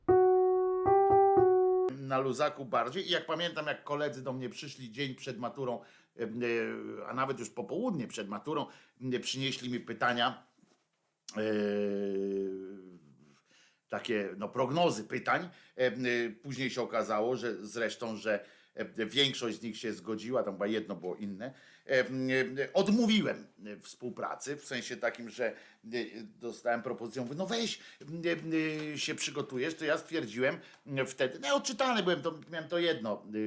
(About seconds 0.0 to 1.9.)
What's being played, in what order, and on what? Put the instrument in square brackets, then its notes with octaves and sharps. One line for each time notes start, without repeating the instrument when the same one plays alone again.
[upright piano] F#4
G4
G4
F#4